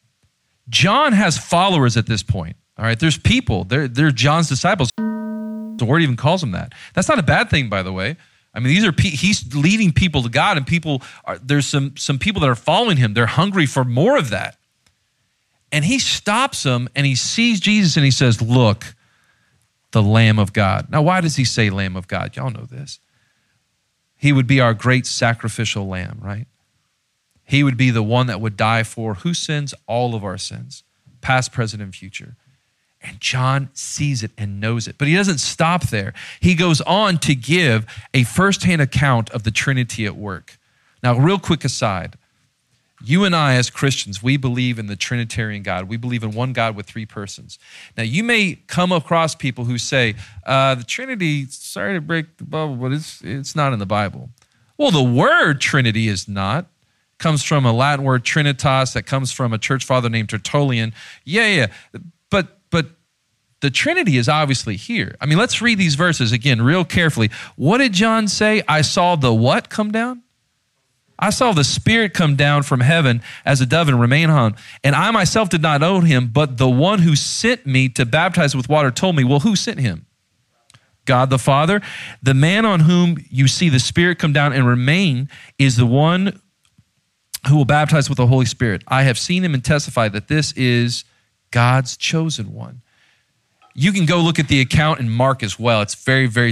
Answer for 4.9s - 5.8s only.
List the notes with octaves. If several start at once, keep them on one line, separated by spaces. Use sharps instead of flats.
A3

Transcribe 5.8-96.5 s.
The word even calls them that. That's not a bad thing, by the way. I mean, these are he's leading people to God, and people are there's some some people that are following him. They're hungry for more of that. And he stops them and he sees Jesus and he says, Look, the Lamb of God. Now, why does he say Lamb of God? Y'all know this. He would be our great sacrificial lamb, right? He would be the one that would die for who sins? All of our sins, past, present, and future. And John sees it and knows it. But he doesn't stop there. He goes on to give a firsthand account of the Trinity at work. Now, real quick aside you and I, as Christians, we believe in the Trinitarian God. We believe in one God with three persons. Now, you may come across people who say, uh, the Trinity, sorry to break the bubble, but it's, it's not in the Bible. Well, the word Trinity is not. It comes from a Latin word trinitas that comes from a church father named Tertullian. Yeah, yeah. But, but the Trinity is obviously here. I mean, let's read these verses again real carefully. What did John say? I saw the what come down? I saw the Spirit come down from heaven as a dove and remain on. And I myself did not know him, but the one who sent me to baptize with water told me, Well, who sent him? God the Father. The man on whom you see the Spirit come down and remain is the one who will baptize with the Holy Spirit. I have seen him and testify that this is God's chosen one. You can go look at the account in Mark as well. It's very, very